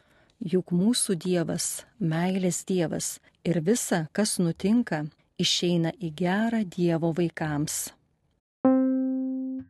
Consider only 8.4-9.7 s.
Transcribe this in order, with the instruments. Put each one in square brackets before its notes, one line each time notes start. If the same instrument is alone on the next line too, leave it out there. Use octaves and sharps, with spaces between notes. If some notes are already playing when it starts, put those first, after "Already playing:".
[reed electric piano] C4